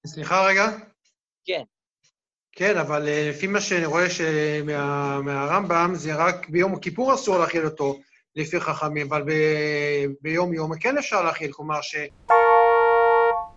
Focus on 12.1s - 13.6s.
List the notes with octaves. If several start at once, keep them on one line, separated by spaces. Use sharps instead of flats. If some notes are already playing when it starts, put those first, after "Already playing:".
A#4 F5 A5 C#6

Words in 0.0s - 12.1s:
סליחה רגע. כן. כן, אבל אה, לפי מה שאני רואה שמה, מהרמב"ם, זה רק ביום כיפור אסור להאכיל אותו, לפי חכמים, אבל ב, ביום יום כן אפשר להאכיל, כלומר